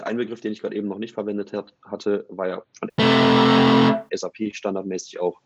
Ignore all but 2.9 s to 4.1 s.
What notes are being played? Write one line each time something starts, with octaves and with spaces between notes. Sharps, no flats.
C3 A3